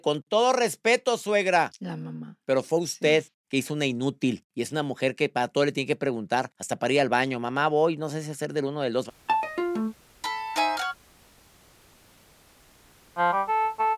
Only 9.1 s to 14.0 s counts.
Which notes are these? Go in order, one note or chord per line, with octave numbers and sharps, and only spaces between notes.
A5
D#5
F4
A3
A4 B5
D#4 C5 E5 G#5
C#5 F#5 F6
F3
G3
A4
A4